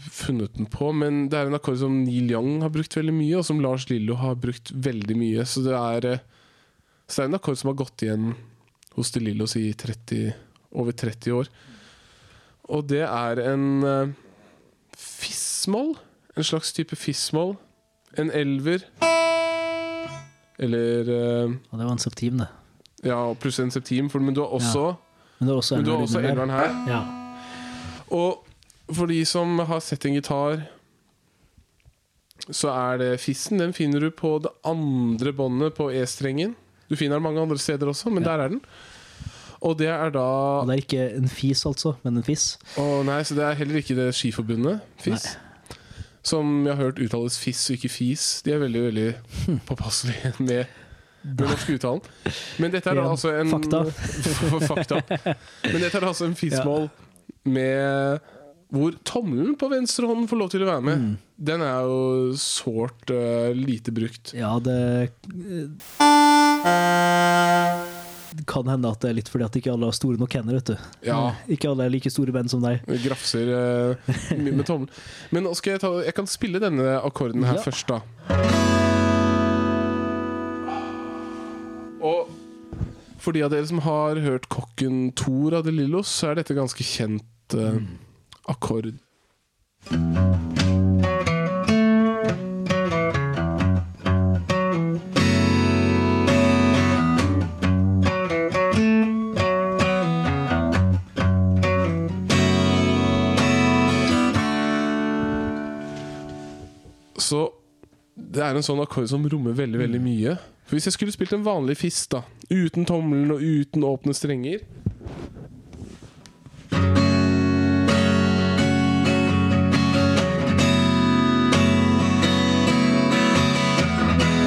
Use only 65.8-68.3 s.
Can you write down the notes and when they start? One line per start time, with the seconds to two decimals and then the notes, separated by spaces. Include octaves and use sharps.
66.00 D4
66.65 F3